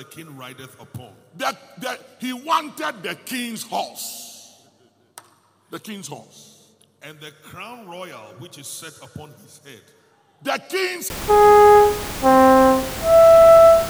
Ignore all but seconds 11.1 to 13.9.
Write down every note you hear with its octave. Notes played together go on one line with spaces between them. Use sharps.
G#4
C4
E5